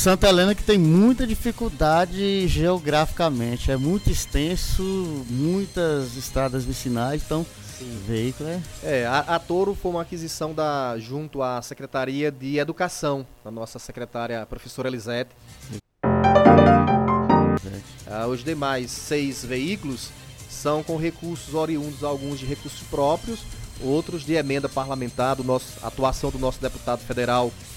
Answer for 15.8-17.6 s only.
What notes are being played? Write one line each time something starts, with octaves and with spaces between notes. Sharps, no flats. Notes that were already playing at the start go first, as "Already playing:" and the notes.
F1
G5
D5
F2 D3 G3 A#3 F5
D5
F5
F1 G5
C6
F2 D3 G3 A#3 A#5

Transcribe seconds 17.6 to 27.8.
Ah, os demais seis veículos são com recursos oriundos, alguns de recursos próprios, outros de emenda parlamentar, do nosso, atuação do nosso deputado federal